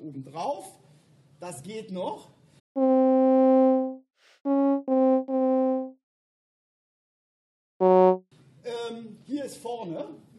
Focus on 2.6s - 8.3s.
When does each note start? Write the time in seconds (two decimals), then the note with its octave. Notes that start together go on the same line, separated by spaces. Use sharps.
2.78 C4
4.46 C#4
4.88 C4
5.29 C4
7.81 F#3